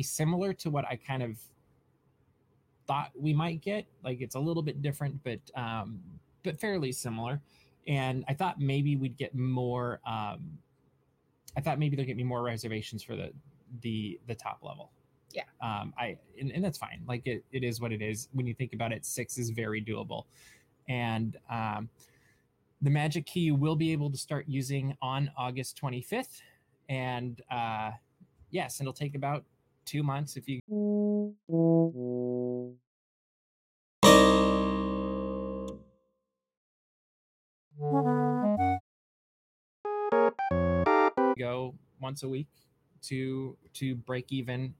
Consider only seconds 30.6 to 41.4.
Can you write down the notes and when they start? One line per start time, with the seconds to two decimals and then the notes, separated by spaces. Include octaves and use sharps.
30.71 G#3
31.50 E3
31.94 B2
34.03 C2 D#4 D5 D#5
37.74 D3
37.91 C#4
38.04 B3
38.41 G#3
38.58 F#2 F#5
39.85 G#4
40.12 A#3 G#4 A#4 C#5
40.39 G5
40.51 F2 C#5
40.86 D#4 G4 A4 F5 A#5 D6
41.17 C4 G4 B4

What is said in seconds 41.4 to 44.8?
go once a week to to break even